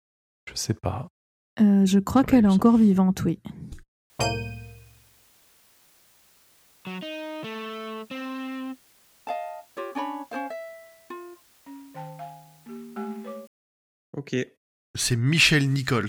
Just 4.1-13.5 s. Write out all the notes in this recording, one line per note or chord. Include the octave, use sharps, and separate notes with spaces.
C2 A2 A#3 G6 D#7
F#3
D#4
A3
C4
D#5 F5 A5
F4 G4 C#5
C#4 D4 C#5 B5
C#4 D4 C5 F5
E5
F4
C#4
D#3 C5 G5 A5
F5 G#5
A#3 G4
G#3 A3 G4 G#5
B4 C#5 D6